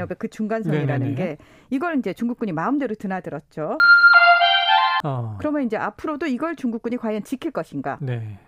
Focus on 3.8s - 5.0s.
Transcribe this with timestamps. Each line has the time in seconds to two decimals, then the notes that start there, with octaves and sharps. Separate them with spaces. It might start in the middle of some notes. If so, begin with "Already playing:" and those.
Already playing: F6
4.14 F5
4.41 G5
4.67 A5
4.78 C6